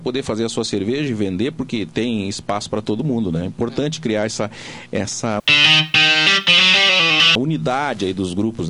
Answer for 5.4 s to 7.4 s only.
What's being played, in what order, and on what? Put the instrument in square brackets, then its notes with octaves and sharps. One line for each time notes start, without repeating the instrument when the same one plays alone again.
[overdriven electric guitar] D3
D#3
D#3
G3
F3
F#3
G3
F#3
E3
D#3
E3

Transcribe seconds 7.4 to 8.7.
unidade aí dos grupos,